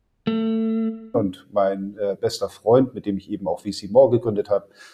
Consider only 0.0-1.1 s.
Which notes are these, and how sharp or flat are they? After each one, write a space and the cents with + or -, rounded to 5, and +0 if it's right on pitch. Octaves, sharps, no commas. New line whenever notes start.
A3 +25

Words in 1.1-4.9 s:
Und mein äh, bester Freund, mit dem ich eben auch VC More gegründet habe,